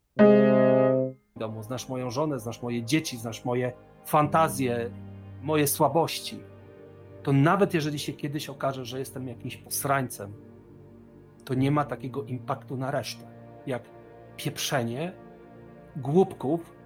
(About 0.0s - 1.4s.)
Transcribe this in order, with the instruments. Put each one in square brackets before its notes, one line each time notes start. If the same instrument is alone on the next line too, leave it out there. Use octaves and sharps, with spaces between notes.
[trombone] C3 [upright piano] G#3